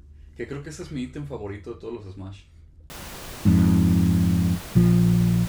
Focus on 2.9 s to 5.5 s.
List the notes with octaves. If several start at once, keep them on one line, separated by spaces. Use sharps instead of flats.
F2 G#2
A#1 F3